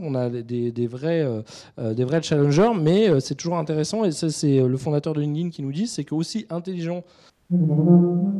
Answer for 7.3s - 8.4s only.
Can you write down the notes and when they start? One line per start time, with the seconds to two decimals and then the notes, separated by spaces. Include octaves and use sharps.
7.49 F3
7.58 D#3
7.67 D3
7.76 D#3
7.84 F3
8.19 G3